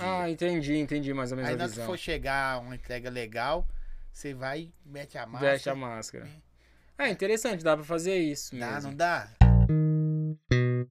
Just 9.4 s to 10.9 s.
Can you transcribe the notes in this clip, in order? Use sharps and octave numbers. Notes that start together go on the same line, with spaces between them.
A#1
D#3
B2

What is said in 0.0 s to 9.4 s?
Ah, entendi, entendi mais ou menos aí a na hora que visão. for chegar uma entrega legal, você vai, mete a máscara. Veste a máscara. É interessante, dá pra fazer isso Dá, mesmo. não dá?